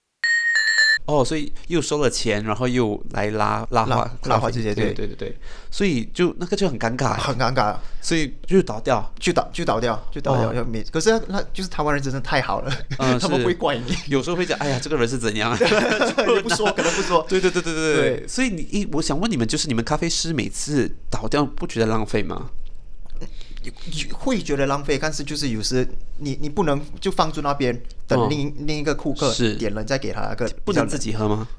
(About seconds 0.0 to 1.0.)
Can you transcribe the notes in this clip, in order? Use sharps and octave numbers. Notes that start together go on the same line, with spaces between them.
A#6
A6
A#6
A6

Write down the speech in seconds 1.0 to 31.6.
哦，所以又收了钱，然后又来拉拉花拉花这些对。对对对，所以就那个就很尴尬，很尴尬，所以就倒掉，就倒就倒掉就倒掉要没，可是那就是台湾人真的太好了， 他们不会怪你，有时候会讲哎呀这个人是怎样，不说可能不说，对对对对对对，所以你一我想问你们，就是你们咖啡师每次倒掉不觉得浪费吗？会觉得浪费，但是就是有时你你不能就放住那边等另另一个顾客点了再给他那个，不能自己喝吗？